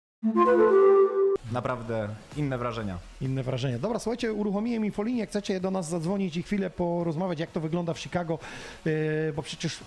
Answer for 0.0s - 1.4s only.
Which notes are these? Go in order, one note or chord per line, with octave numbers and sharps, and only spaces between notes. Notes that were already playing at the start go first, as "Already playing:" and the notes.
A3
F4
B4
A4
G4